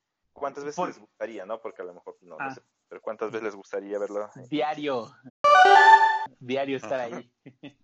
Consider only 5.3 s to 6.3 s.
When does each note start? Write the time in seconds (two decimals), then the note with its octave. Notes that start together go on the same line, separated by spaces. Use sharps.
5.44 D5
5.55 F#5
5.65 G4
5.75 A5